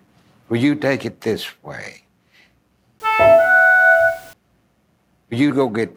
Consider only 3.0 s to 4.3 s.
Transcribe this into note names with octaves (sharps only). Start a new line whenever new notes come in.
A4
E5
F#5